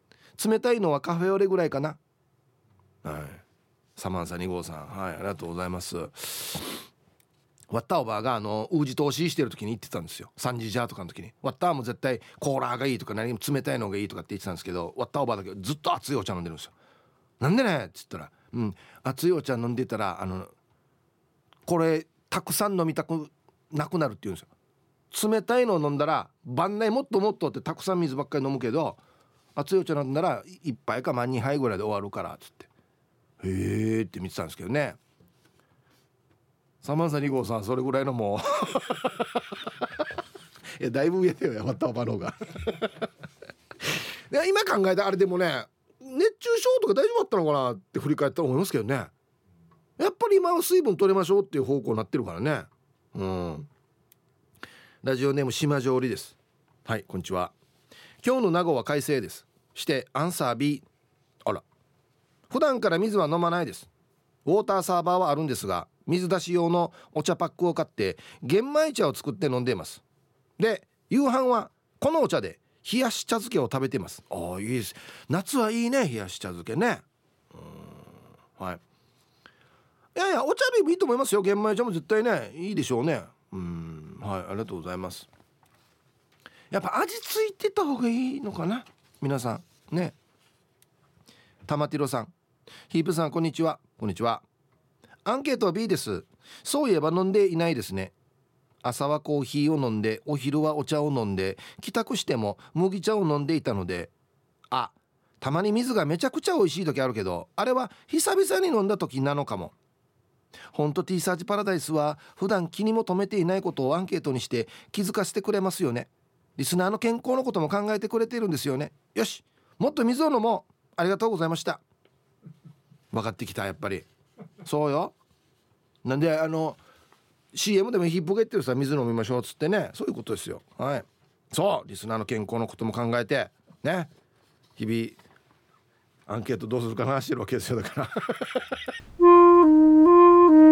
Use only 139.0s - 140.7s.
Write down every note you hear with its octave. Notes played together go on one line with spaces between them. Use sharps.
F4
D#4
F4
D#4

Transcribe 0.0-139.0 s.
冷たいのはカフェオレぐらいかな。はい。サマンサ2号さん。はいありがとうございます。ワッターおばあがあのウージ投資してる時に言ってたんですよ。3時ジャーとかの時に。ワッターも絶対コーラがいいとか何も冷たいのがいいとかって言ってたんですけどワッターおばあだけずっと熱いお茶飲んでるんですよ。なんでね？っつったらうん。熱いお茶飲んでたらあのこれたくさん飲みたくなくなるって言うんですよ。冷たいのを飲んだら晩内もっともっとってたくさん水ばっかり飲むけど 熱いお茶飲んだら1杯かまあ2杯ぐらいで終わるからっつって。へえって見てたんですけどね。サマンサ2号さんそれぐらいのもう。いやだいぶ上だよ山田おばの方が。今考えたあれでもね中症とか大丈夫だったのかなって振り返ったら思いますけどね。やっぱり今は水分取れましょうっていう方向になってるからね。うん。ラジオネーム島上りです。はいこんにちは。今日の名護は快晴です。してアンサー B あら。普段から水は飲まないです。ウォーターサーバーはあるんですが水出し用のお茶パックを買って玄米茶を作って飲んでいます。で夕飯はこのお茶で冷やし茶漬けを食べています。ああいいです。夏はいいね冷やし茶漬けね。うん。はい。いやいやお茶類もいいと思いますよ。玄米茶も絶対ねいいでしょうね。うん。はいありがとうございます。やっぱ味付いてた方がいいのかな？皆さん。ね。玉ティロさん。ヒープさんこんにちは。こんにちは。アンケートは B です。そういえば飲んでいないですね。朝はコーヒーを飲んでお昼はお茶を飲んで帰宅しても麦茶を飲んでいたのであたまに水がめちゃくちゃ美味しい時あるけどあれは久々に飲んだ時なのかも。ほんと T サーチパラダイスは普段気にも留めていないことをアンケートにして気づかせてくれますよね。リスナーの健康のことも考えてくれているんですよね。よしもっと水を飲もう。ありがとうございました。分かってきたやっぱり。そうよ。なんであの CM でもヒップゲってるさ水飲みましょうっつってね。そういうことですよ。はい。そう。リスナーの健康のことも考えてね。日々アンケートどうするか話してるわけですよだから。